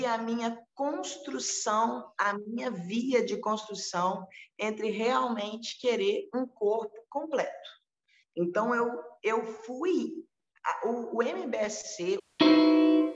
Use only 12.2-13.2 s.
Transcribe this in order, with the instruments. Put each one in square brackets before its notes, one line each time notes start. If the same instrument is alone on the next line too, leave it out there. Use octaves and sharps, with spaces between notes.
[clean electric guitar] D#4 E4 F#4 B4 C5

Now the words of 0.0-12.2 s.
a minha construção, a minha via de construção entre realmente querer um corpo completo. Então, eu, eu fui. O, o MBSC,